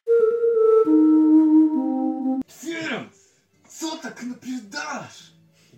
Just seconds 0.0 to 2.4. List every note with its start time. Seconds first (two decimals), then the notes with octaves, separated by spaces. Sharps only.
0.08 A#4
0.21 A4
0.32 A#4
0.55 A4
0.86 D#4
1.75 C4
2.23 C4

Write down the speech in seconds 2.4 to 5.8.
Otwieram! Co tak napierdalasz? I